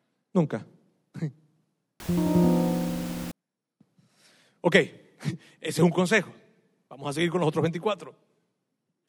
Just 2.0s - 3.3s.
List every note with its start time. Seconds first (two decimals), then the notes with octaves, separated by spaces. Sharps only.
2.09 F3
2.17 D#4
2.26 D4
2.35 F3
2.44 B3